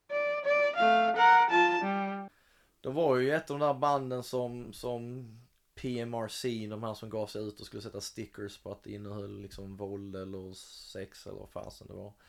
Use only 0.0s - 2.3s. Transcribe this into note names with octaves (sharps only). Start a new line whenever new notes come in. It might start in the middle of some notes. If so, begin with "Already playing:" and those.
D5
D5
A3 F5
A#4 F#5
F4 A5
G3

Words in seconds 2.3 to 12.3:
De var ju ett av de där banden som, som PMRC, de här som gav sig ut och skulle sätta stickers på att det innehöll liksom våld eller sex eller vad fasen det var.